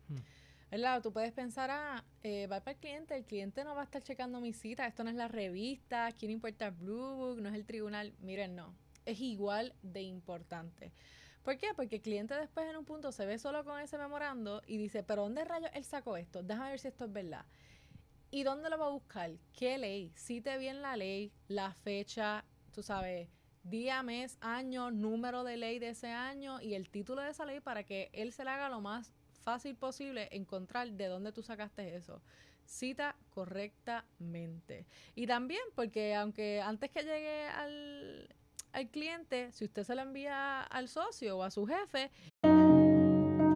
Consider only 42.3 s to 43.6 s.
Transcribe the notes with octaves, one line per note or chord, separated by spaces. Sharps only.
F#2 D#4
C#3
F#2
F#2
D#4